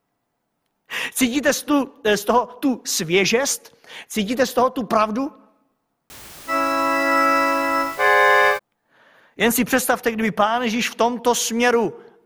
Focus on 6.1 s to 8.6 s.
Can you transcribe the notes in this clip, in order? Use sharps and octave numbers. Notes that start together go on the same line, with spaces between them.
C#4 E4 B5 E6
G#4 C5 D5 F#5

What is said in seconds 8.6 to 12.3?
Jen si představte, kdyby Pán Ježíš v tomto směru